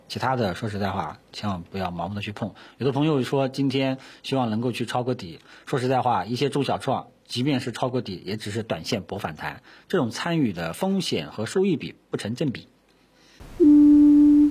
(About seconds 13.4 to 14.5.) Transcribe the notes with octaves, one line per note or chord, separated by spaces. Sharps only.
F4
D4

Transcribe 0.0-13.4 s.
其他的说实在话，千万不要盲目的去碰。有的朋友说今天希望能够去抄个底，说实在话，一些中小创即便是抄个底，也只是短线博反弹，这种参与的风险和收益比不成正比，